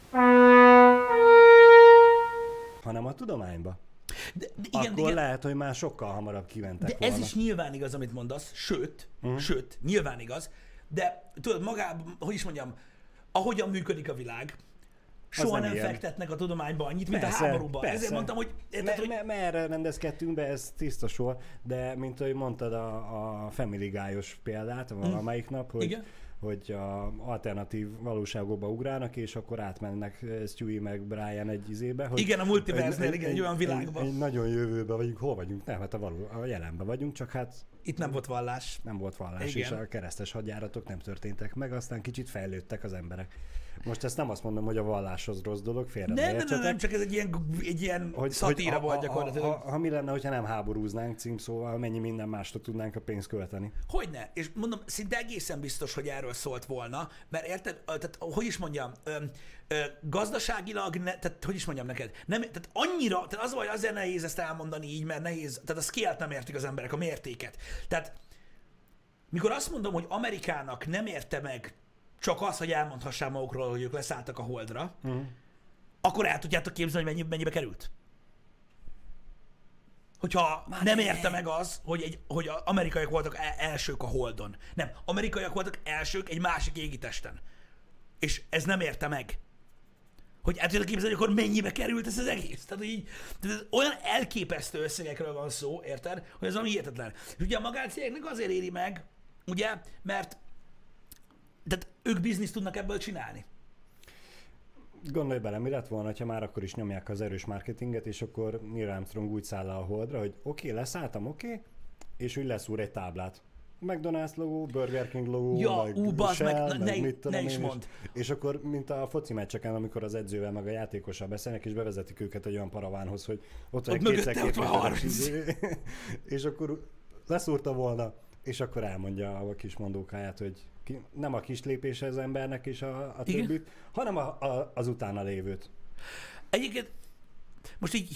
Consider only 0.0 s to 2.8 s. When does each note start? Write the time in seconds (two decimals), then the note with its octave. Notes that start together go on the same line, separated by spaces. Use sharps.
0.15 B3
1.09 A#4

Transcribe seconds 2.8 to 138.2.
hanem a tudományba, De, de igen, akkor igen, lehet, hogy már sokkal hamarabb kimentek De volna. ez is nyilván igaz, amit mondasz, sőt, uh-huh. sőt, nyilván igaz, de tudod, magában, hogy is mondjam, ahogyan működik a világ, soha nem nem, ilyen. fektetnek a tudományba annyit, mint Persze, a háborúba. persze. Ezért mondtam, hogy, érted, Me, hogy me, merre rendezkedtünk be, ez tiszta sor, de mint ahogy mondtad a, a Family Guy-os példát valamelyik nap, hogy, Mm. Igen. hogy a alternatív valóságokba ugrálnak, és akkor átmennek eh, Stewie meg Brian egy izébe. Hogy Igen, a multiverznél, igen, egy olyan világban. Egy, egy nagyon jövőben vagyunk. Hol vagyunk? Nem, hát a, való, a jelenben vagyunk, csak hát itt nem volt vallás. nem volt vallás, Igen. és a keresztes hadjáratok nem történtek meg, aztán kicsit fejlődtek az emberek. Most ezt nem azt mondom, hogy a vallás az rossz dolog, félre Nem, ne nem, nem, nem, csak ez egy ilyen, egy ilyen hogy, szatíra ha- volt gyakorlatilag. Ha, ha, ha, mi lenne, hogyha nem háborúznánk címszóval, mennyi minden másra tudnánk a pénzt költeni. Hogyne? És mondom, szinte egészen biztos, hogy erről szólt volna, mert érted, tehát hogy is mondjam, ö, ö, gazdaságilag, ne, tehát hogy is mondjam neked, nem, tehát annyira, tehát az vagy azért nehéz ezt elmondani így, mert nehéz, tehát a scale nem értik az emberek, a mértéket. Tehát mikor azt mondom, hogy Amerikának nem érte meg csak az, hogy elmondhassák magukról, hogy ők leszálltak a holdra, Uh-huh. akkor el tudjátok képzelni, hogy mennyi, mennyibe került? Hogyha Már nem érte meg az, hogy, egy, hogy amerikaiak voltak e- elsők a holdon. Nem, amerikaiak voltak elsők egy másik égitesten. És ez nem érte meg. Hogy el tudjátok képzelni, akkor mennyibe került ez az egész. Tehát, így, tehát ez olyan elképesztő összegekről van szó, érted? Hogy ez ami hihetetlen. És ugye a magáncégeknek azért éri meg, ugye, mert tehát ők bizniszt tudnak ebből csinálni. Gondolj bele, mi lett volna, ha már akkor is nyomják az erős marketinget, és akkor Neil Armstrong úgy száll a holdra, hogy oké, okay, leszálltam, oké, okay, és úgy leszúr egy táblát. McDonald's logó, Burger King logó, Ja, meg ú, bazd meg, Shell, na, ne- mit tudom ne is én, és-. És akkor, mint a foci meccseken, amikor az edzővel meg a játékossal beszélnek, és bevezetik őket egy olyan paravánhoz, hogy ott van egy kétszer két van méteres 30. és akkor leszúrta volna, és akkor elmondja a kis mondókáját, hogy ki, nem a kis lépése az embernek és a, a Igen. többit, hanem a, a, az utána lévőt. Egyébként most így